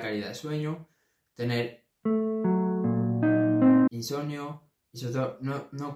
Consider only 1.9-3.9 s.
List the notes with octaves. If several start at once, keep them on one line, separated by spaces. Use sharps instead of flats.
A3
F#3
A#2
D#4
C4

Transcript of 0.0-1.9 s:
calidad de sueño, tener